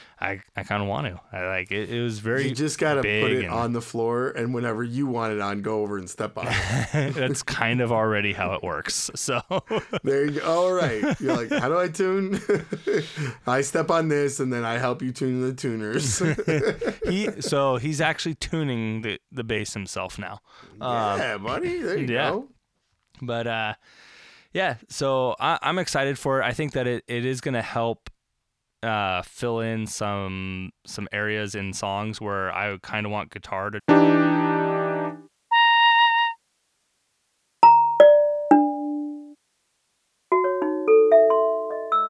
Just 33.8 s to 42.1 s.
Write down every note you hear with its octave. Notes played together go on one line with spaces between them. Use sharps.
E3 D4 D#4 G4
A#5
A#5
D5
D4
F#4
C#5
D#4
A4
E5
C6
D#5
E6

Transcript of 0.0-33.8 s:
I, I kind of want to. I like it. It was very You just gotta put it and- on the floor, and whenever you want it on, go over and step on it. That's kind of already how it works. So there you go. All right. You're like, how do I tune? I step on this, and then I help you tune the tuners. he so he's actually tuning the the bass himself now. Um, yeah, buddy. There you yeah. go. But uh, yeah, so I, I'm excited for it. I think that it, it is going to help uh, fill in some some areas in songs where I kind of want guitar to